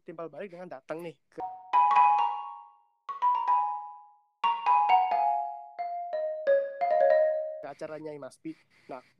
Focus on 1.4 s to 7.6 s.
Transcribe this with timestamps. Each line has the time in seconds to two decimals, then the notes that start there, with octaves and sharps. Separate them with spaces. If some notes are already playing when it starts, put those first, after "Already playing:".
Already playing: F#5 A#5
1.73 G#5 B5
1.91 C#6
1.96 G#5 B5
2.18 A#5 C#6
3.09 C#6
3.22 B5
3.35 A#5
3.48 G#5 B5
4.44 A#5 C#6
4.66 G#5 B5
4.89 F#5 A#5
5.11 F5 G#5
5.79 F5
6.13 D#5
6.47 C#5
6.81 F5
6.91 D#5
7.01 C#5
7.10 D#5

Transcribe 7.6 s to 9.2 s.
acaranya Imaspi nah